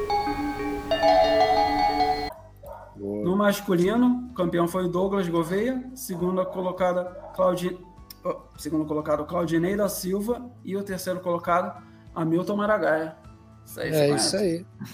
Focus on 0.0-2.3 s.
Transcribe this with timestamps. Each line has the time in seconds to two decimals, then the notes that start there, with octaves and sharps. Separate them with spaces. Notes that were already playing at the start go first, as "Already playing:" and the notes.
Already playing: G#4
0.10 G#5
0.27 D4
0.59 G#4
0.91 D4 E5
1.03 G#5
1.08 F#5
1.24 A4 E5
1.40 F#5
1.57 D4 G#5
1.79 G#5
1.89 A4
2.00 F#5